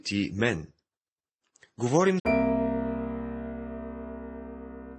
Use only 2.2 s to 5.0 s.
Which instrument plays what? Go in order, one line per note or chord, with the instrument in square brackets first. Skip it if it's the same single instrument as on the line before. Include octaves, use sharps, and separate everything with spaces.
[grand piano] C2 A#3 E5 D7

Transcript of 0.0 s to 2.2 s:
ти мен. Говорим